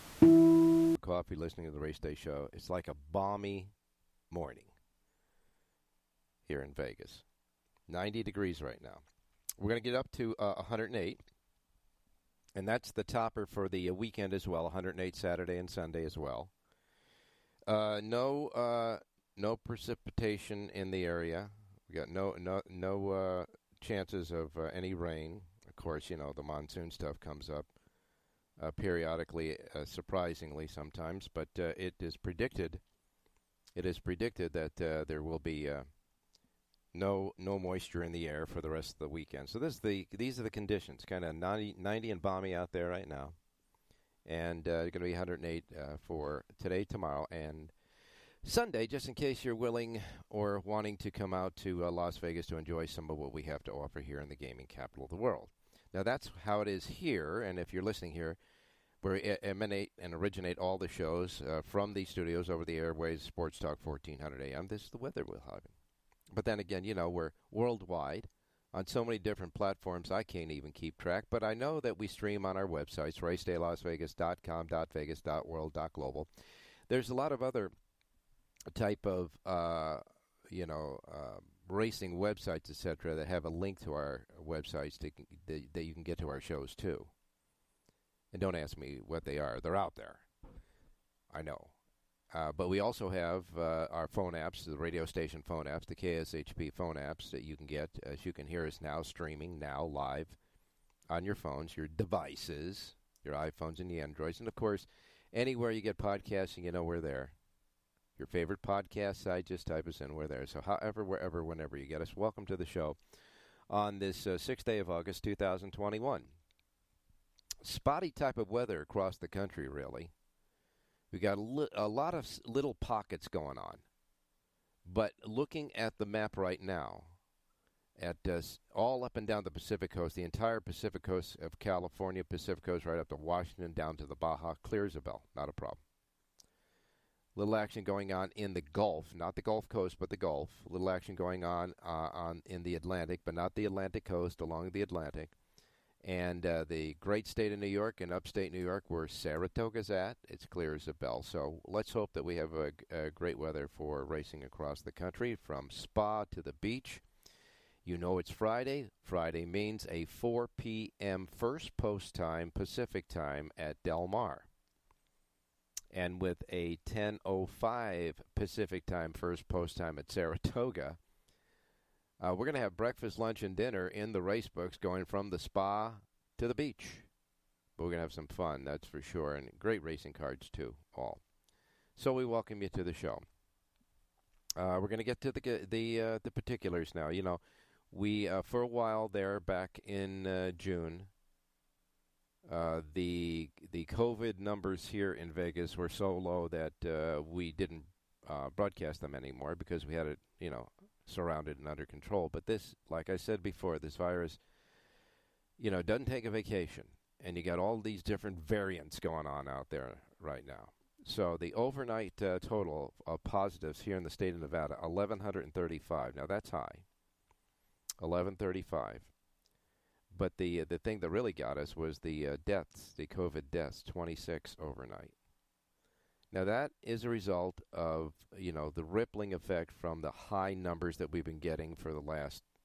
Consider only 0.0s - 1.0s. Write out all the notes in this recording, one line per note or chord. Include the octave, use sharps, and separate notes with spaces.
E4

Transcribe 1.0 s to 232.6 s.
of coffee, listening to the race day show, it's like a balmy morning here in Vegas. 90 degrees right now. We're going to get up to uh, 108, and that's the topper for the uh, weekend as well. 108 Saturday and Sunday as well. Uh, no, uh, no precipitation in the area. We got no, no, no uh, chances of any rain. Of course, you know, the monsoon stuff comes up uh, periodically, uh, surprisingly sometimes, but uh, it is predicted. It is predicted that uh, there will be uh, no no moisture in the air for the rest of the weekend. So this is the these are the conditions, kind of 90, 90 and balmy out there right now, and uh, going to be 108 for today, tomorrow, and Sunday, just in case you're willing or wanting to come out to uh, Las Vegas to enjoy some of what we have to offer here in the gaming capital of the world. Now, that's how it is here, and if you're listening here, we emanate and originate all the shows uh, from these studios over the airways, Sports Talk 1400 AM. This is the weather we're having. But then again, you know, we're worldwide on so many different platforms I can't even keep track. But I know that we stream on our websites, racedaylasvegas.com, .vegas, .world, .global. There's a lot of other type of uh, you know uh, racing websites, etc., that have a link to our websites that, that you can get to our shows too. And don't ask me what they are; they're out there. I know. Uh, but we also have uh, our phone apps, the radio station phone apps, the KSHP phone apps that you can get. As you can hear us now streaming, now live on your phones, your devices, your iPhones and the Androids. And of course, anywhere you get podcasting, you know we're there your favorite podcast site, just type us in. We're there. So, however, wherever, whenever you get us, welcome to the show on this uh, sixth day of August, 2021. Spotty type of weather across the country, really. We got a, li- a lot of little pockets going on. But looking at the map right now, at uh, all up and down the Pacific coast, the entire Pacific coast of California, Pacific coast right up to Washington, down to the Baja, clear as a bell. Not a problem little action going on in the Gulf, not the Gulf Coast, but the Gulf. Little action going on uh, on in the Atlantic, but not the Atlantic coast, along the Atlantic. And uh, the great state of New York and upstate New York, where Saratoga's at, it's clear as a bell. So let's hope that we have a, a great weather for racing across the country, from Spa to the beach. You know it's Friday. Friday means a 4 p.m. first post time Pacific time at Del Mar. And with a 10:05 Pacific time first post time at Saratoga, uh, we're going to have breakfast, lunch, and dinner in the race books, going from the spa to the beach. But we're going to have some fun, that's for sure, and great racing cards too, all. So we welcome you to the show. Uh, we're going to get to the the uh, the particulars now. You know, we uh, for a while there back in uh, June, uh, the the COVID numbers here in Vegas were so low that uh, we didn't broadcast them anymore because we had it, you know, surrounded and under control. But this, like I said before, this virus, you know, doesn't take a vacation, and you got all these different variants going on out there right now. So the overnight uh, total of positives here in the state of Nevada, 1,135. Now that's high. 1135. But the the thing that really got us was the uh, deaths, the COVID deaths, 26 overnight. Now that is a result of you know the rippling effect from the high numbers that we've been getting for the last